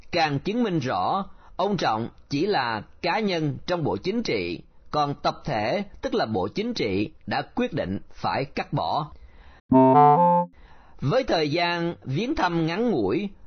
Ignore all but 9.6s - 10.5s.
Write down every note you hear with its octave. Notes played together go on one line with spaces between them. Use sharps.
C3 C4
D3
F3